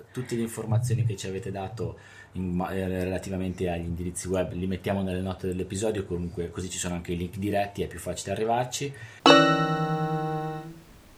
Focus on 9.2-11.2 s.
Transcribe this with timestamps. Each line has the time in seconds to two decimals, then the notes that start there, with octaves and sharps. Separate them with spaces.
9.26 D#3 E3 C#4 D5 E6 F#6 A#6